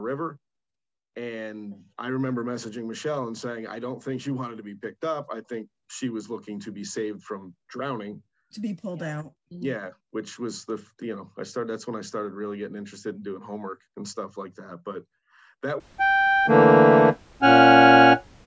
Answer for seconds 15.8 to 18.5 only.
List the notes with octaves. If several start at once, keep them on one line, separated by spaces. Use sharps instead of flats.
G5
D3 E3 A3 A#3
A#2 C#4 F#5 G#5 F6